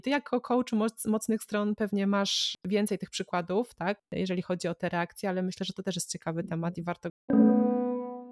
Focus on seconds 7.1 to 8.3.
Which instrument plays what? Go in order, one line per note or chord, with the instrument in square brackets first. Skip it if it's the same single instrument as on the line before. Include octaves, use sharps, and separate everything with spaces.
[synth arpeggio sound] A3 C#4 [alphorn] B3